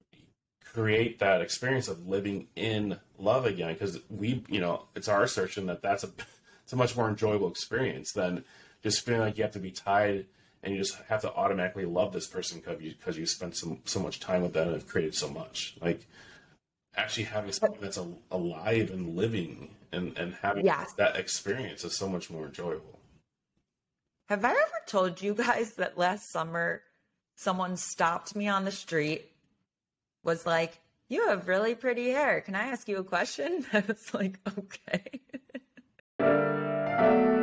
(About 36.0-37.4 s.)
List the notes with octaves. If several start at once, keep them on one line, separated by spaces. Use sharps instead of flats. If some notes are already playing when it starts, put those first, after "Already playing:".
D3 G3 A#3 D5 E5
F5
B2 F#3 A3 D5 E5